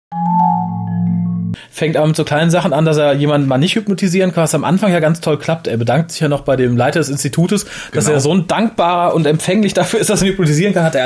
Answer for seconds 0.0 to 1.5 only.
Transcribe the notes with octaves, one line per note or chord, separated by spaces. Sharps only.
F3 G#5
A3 A5
F#5 G#5
A2
A2
F3
A3
A2